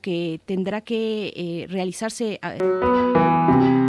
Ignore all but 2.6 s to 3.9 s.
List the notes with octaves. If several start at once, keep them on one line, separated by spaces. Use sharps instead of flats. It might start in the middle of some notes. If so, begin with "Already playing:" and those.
Already playing: F#3
B3
E3
C3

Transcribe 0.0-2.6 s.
que tendrá que eh, realizarse ah,